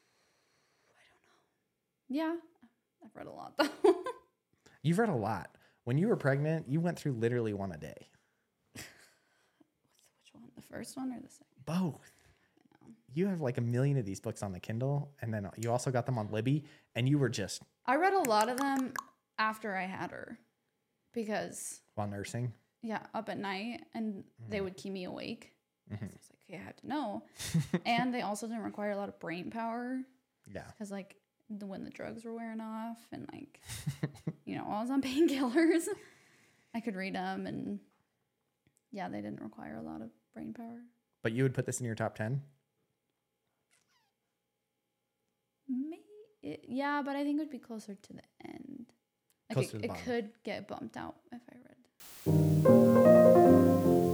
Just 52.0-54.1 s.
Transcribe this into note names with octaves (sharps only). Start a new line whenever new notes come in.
G2 D#3 G3
A#2 G3 C5
C5
A#2 F3 D#5
D#5
C5
F4
G2 F3 C4
F2 C3 F3